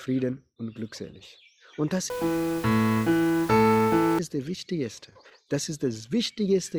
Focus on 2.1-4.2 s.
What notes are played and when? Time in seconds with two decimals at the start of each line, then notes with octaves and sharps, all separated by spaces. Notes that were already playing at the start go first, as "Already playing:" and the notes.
Already playing: B4
2.21 E3
2.64 A2
3.06 E3
3.49 A2 A4
3.92 E3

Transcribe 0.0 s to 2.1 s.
Frieden und glückselig. Und das